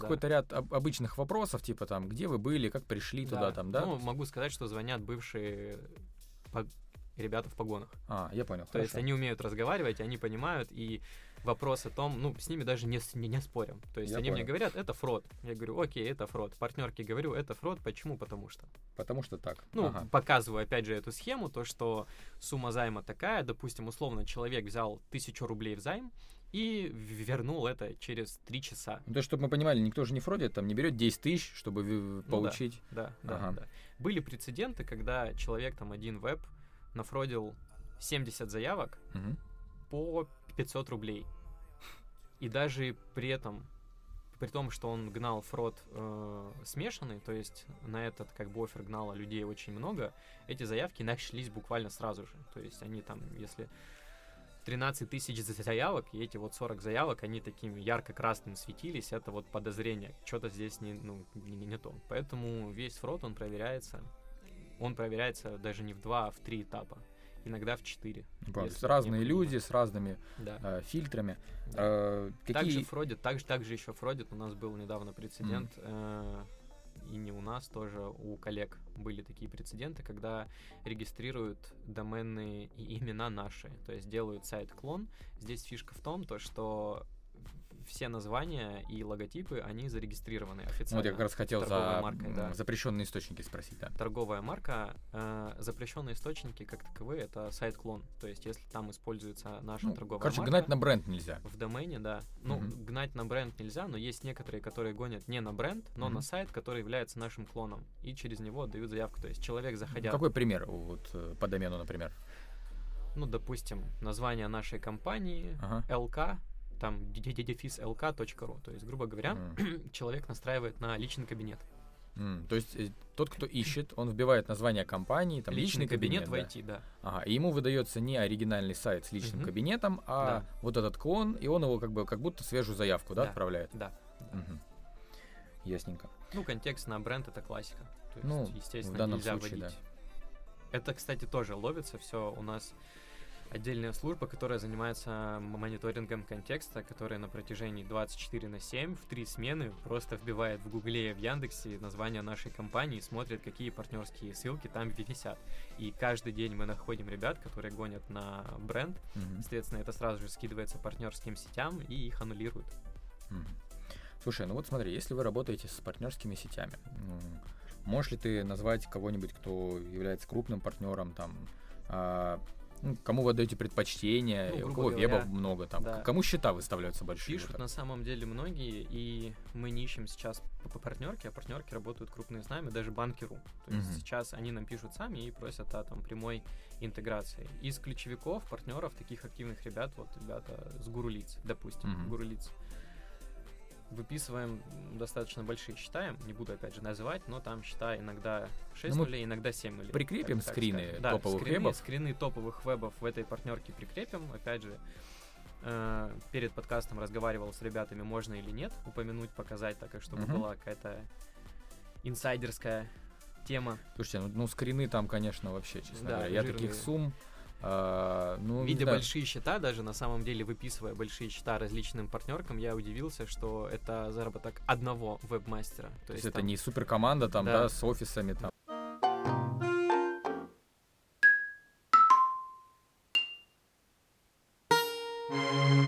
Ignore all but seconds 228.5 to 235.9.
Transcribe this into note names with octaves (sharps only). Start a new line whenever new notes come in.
A#3 D#4 D#5
A#2 F3 F4 G4 F#5
A2 C3 E3 G3 D#4
F4
C#4 A#4 A5 G6
F2 A3 A#3 C#4 G4
G#6
E6
C6
F7
A#4
C#3 C6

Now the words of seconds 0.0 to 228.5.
какой-то ряд об- обычных вопросов, типа там, где вы были, как пришли туда, там, да? Ну, могу сказать, что звонят бывшие ребята в погонах. А, я понял. То есть хорошо. они умеют разговаривать, они понимают, и вопрос о том, ну, с ними даже не, не, не спорим. То есть Я они мне понял. говорят, это фрод. Я говорю, окей, это фрод. Партнерке говорю, это фрод. Почему? Потому что. Потому что так. Ну, Ага. показываю опять же эту схему, то, что сумма займа такая, допустим, условно, человек взял тысячу рублей в займ и вернул это через три часа. Ну, то есть, чтобы мы понимали, никто же не фродит, там не берет 10 тысяч, чтобы ви- получить. Да, да, Ага. да. Были прецеденты, когда человек там один веб нафродил 70 заявок Мгм. по 500 рублей. И даже при этом, при том, что он гнал фрод э, смешанный, то есть на этот как бы офер гнало людей очень много, эти заявки нашлись буквально сразу же. То есть они там, если 13 тысяч заявок, и эти вот 40 заявок, они таким ярко-красным светились, это вот подозрение, что-то здесь не, ну, не, не- не то. Поэтому весь фрод, он проверяется, он проверяется даже не в два, а в три этапа. Иногда в четыре. Есть если разные люди с разными Да. э, фильтрами. Да. Э, Также какие... фродит, также, также еще фродит. У нас был недавно прецедент, э, и не у нас тоже, у коллег были такие прецеденты, когда регистрируют доменные и имена наши, то есть делают сайт-клон. Здесь фишка в том, то, что все названия и логотипы, они зарегистрированы официально. Вот я как раз хотел за маркой, да. запрещенные источники спросить, да. торговая марка, э, запрещенные источники как таковые это сайт-клон. То есть, если там используется наша Ну, торговая короче, марка, гнать на бренд нельзя. в домене, да. Ну, Мгм. гнать на бренд нельзя, но есть некоторые, которые гонят не на бренд, но Мгм. на сайт, который является нашим клоном. И через него отдают заявку. То есть человек, заходя, Какой пример вот э, по домену, например? ну, допустим, название нашей компании, Ага. LK, там, дефис lk.ru. То есть, грубо говоря, Мгм. человек настраивает на личный кабинет. М, То есть э, тот, кто ищет, он вбивает название компании, там личный, кабинет, да. войти, да. Ага, и ему выдается не оригинальный сайт с личным Мгм. кабинетом, а Да. вот этот клон, и он его как бы как будто свежую заявку, да, Да. отправляет. Да. Мгм. Ясненько. Ну, контекст на бренд это классика. То есть, Ну, естественно, в данном нельзя случае, вводить. Это, кстати, тоже ловится все. У нас отдельная служба, которая занимается мониторингом контекста, которая на протяжении 24 на 7 в три смены просто вбивает в Гугле и в Яндексе название нашей компании и смотрит, какие партнерские ссылки там висят. И каждый день мы находим ребят, которые гонят на бренд. Мгм. Соответственно, это сразу же скидывается партнерским сетям и их аннулируют. Мгм. Слушай, ну вот смотри, если вы работаете с партнерскими сетями, можешь ли ты назвать кого-нибудь, кто является крупным партнером, там, а, ну, кому вы отдаете предпочтение, Ну, у кого веба говоря, много, там, да. кому счета выставляются большие? Пишут вот на так? самом деле многие, и мы не ищем сейчас по, партнерке, а партнерки работают крупные с нами, даже банкиру. То есть Мгм. сейчас они нам пишут сами и просят о там прямой интеграции. Из ключевиков, партнеров, таких активных ребят, вот ребята с Гурулиц, допустим, Мгм. Гурулиц. Выписываем достаточно большие счета, не буду опять же называть, но там счета иногда 6 Ну, мы нулей, иногда 7 нулей. прикрепим так- так скрины скажем. Да, топовых скрины, вебов. скрины топовых вебов в этой партнерке прикрепим. Опять же, э, перед подкастом разговаривал с ребятами, можно или нет упомянуть, показать, так как чтобы Мгм. была какая-то инсайдерская тема. Слушайте, ну, ну, скрины там, конечно, вообще, честно Да, говоря. Я жирные. таких сумм, а, ну, Видя знаю, большие счета, даже на самом деле выписывая большие счета различным партнеркам, я удивился, что это заработок одного вебмастера. то есть это там- не суперкоманда там, да, Да. с офисами там.